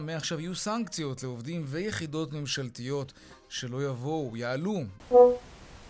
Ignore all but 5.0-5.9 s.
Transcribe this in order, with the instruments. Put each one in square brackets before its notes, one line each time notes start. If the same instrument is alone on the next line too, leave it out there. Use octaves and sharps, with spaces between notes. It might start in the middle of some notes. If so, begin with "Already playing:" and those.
[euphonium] B3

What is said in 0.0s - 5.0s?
מעכשיו יהיו סנקציות לעובדים ויחידות ממשלתיות שלא יבואו, יעלו,